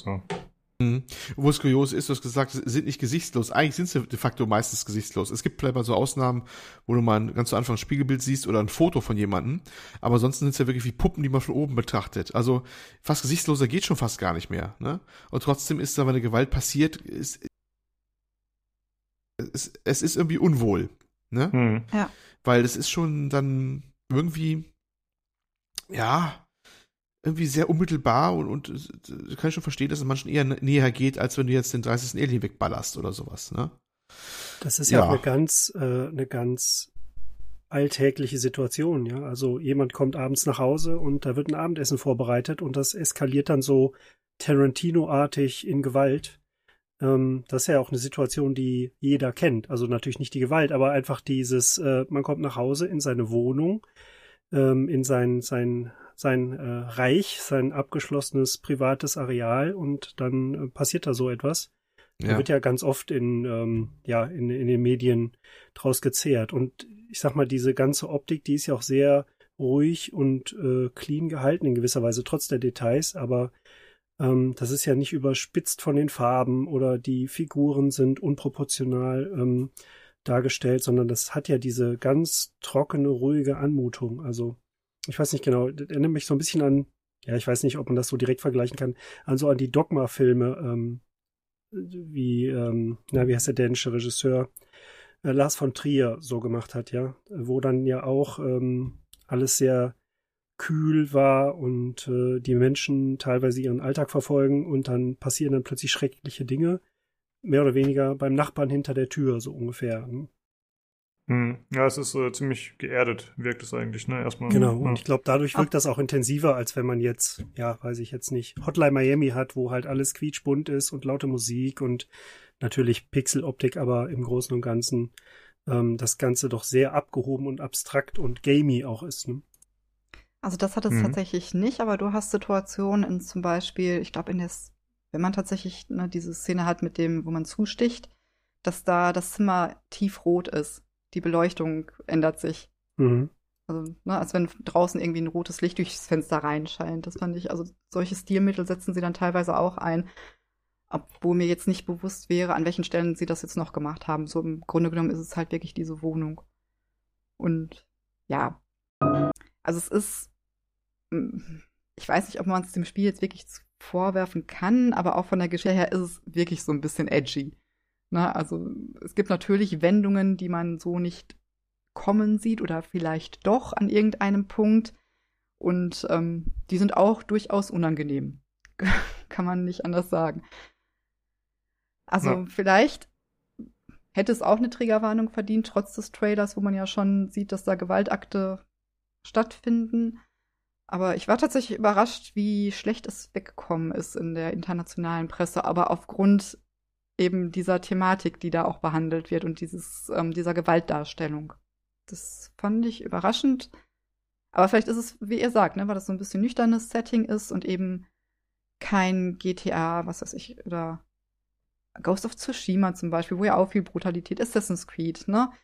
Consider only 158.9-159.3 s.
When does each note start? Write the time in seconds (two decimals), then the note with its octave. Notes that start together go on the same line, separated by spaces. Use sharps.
159.01 G1 D#6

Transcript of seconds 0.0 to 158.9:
So. Mhm. Wo es kurios ist, du hast gesagt, sind nicht gesichtslos. Eigentlich sind sie de facto meistens gesichtslos. Es gibt vielleicht mal so Ausnahmen, wo du mal ganz zu Anfang ein Spiegelbild siehst oder ein Foto von jemandem. Aber sonst sind es ja wirklich wie Puppen, die man von oben betrachtet. Also fast gesichtsloser geht schon fast gar nicht mehr. Ne? Und trotzdem ist da, wenn eine Gewalt passiert, ist, es, es ist irgendwie unwohl. Ne? Mhm. Ja. Weil es ist schon dann irgendwie, ja, irgendwie sehr unmittelbar und, und äh, kann ich schon verstehen, dass es manchen eher näher geht, als wenn du jetzt den 30. Alien wegballerst oder sowas, ne? Das ist ja, ja. eine ganz, äh, eine ganz alltägliche Situation, ja. Also jemand kommt abends nach Hause und da wird ein Abendessen vorbereitet und das eskaliert dann so Tarantino-artig in Gewalt. Ähm, das ist ja auch eine Situation, die jeder kennt. Also natürlich nicht die Gewalt, aber einfach dieses, äh, man kommt nach Hause in seine Wohnung, ähm, in sein, sein sein äh, Reich, sein abgeschlossenes privates Areal und dann äh, passiert da so etwas. Ja. Da wird ja ganz oft in, ähm, ja, in, in den Medien draus gezehrt. Und ich sag mal, diese ganze Optik, die ist ja auch sehr ruhig und äh, clean gehalten in gewisser Weise, trotz der Details, aber ähm, das ist ja nicht überspitzt von den Farben oder die Figuren sind unproportional ähm, dargestellt, sondern das hat ja diese ganz trockene, ruhige Anmutung. Also ich weiß nicht genau, das erinnert mich so ein bisschen an, ja, ich weiß nicht, ob man das so direkt vergleichen kann, an so an die Dogma-Filme, ähm, wie, ähm, na, wie heißt der dänische Regisseur, äh, Lars von Trier so gemacht hat, ja, wo dann ja auch ähm, alles sehr kühl war und äh, die Menschen teilweise ihren Alltag verfolgen und dann passieren dann plötzlich schreckliche Dinge, mehr oder weniger beim Nachbarn hinter der Tür, so ungefähr. Hm? Hm. Ja, es ist äh, ziemlich geerdet, wirkt es eigentlich, ne? Erstmal. Genau, und ich glaube, dadurch wirkt das auch intensiver, als wenn man jetzt, ja, weiß ich jetzt nicht, Hotline Miami hat, wo halt alles quietschbunt ist und laute Musik und natürlich Pixeloptik, aber im Großen und Ganzen ähm, das Ganze doch sehr abgehoben und abstrakt und gamey auch ist, ne? Also das hat es mhm. tatsächlich nicht, aber du hast Situationen in zum Beispiel, ich glaube in der, wenn man tatsächlich ne, diese Szene hat mit dem, wo man zusticht, dass da das Zimmer tiefrot ist die Beleuchtung ändert sich. Mhm. Also, ne, als wenn draußen irgendwie ein rotes Licht durchs Fenster reinscheint. Das fand ich, also solche Stilmittel setzen sie dann teilweise auch ein, obwohl mir jetzt nicht bewusst wäre, an welchen Stellen sie das jetzt noch gemacht haben. So im Grunde genommen ist es halt wirklich diese Wohnung. Und ja,